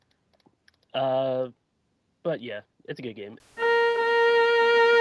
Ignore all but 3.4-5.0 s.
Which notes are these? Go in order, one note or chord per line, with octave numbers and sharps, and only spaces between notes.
A#4
A#4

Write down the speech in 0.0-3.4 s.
uh, but yeah, it's a good game.